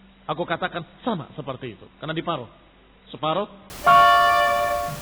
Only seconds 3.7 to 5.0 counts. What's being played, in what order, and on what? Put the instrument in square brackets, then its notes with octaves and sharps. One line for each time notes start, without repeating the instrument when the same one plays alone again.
[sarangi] D5 [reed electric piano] F5 C#6 F6